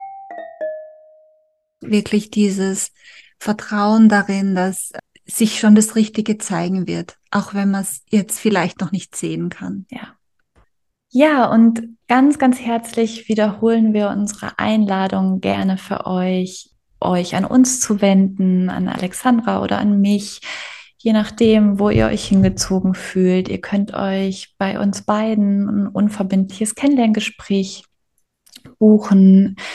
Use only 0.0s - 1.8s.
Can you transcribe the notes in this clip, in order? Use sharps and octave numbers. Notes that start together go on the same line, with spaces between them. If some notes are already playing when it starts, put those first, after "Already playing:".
Already playing: G5
F5
E5
D#5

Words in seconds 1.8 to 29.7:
wirklich dieses Vertrauen darin, dass sich schon das Richtige zeigen wird, auch wenn man es jetzt vielleicht noch nicht sehen kann. Ja. Ja, und ganz, ganz herzlich wiederholen wir unsere Einladung gerne für euch, euch an uns zu wenden, an Alexandra oder an mich, je nachdem, wo ihr euch hingezogen fühlt. Ihr könnt euch bei uns beiden ein unverbindliches Kennenlerngespräch buchen.